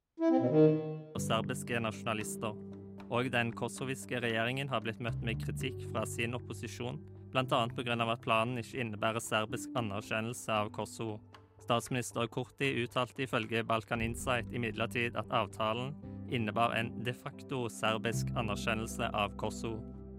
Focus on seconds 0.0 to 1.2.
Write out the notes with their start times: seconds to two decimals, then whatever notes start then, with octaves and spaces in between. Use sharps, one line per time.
0.20 E4
0.30 C4
0.40 B2
0.50 D#3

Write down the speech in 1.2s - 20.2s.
av serbiske nasjonalister. Og den kosoviske regjeringen har blitt møtt med kritikk fra sin opposisjon bl.a. pga. at planen ikke innebærer serbisk anerkjennelse av Kosovo. Statsminister Kurti uttalte ifølge Balkan Insight imidlertid at avtalen innebar en de facto serbisk anerkjennelse av Kosovo.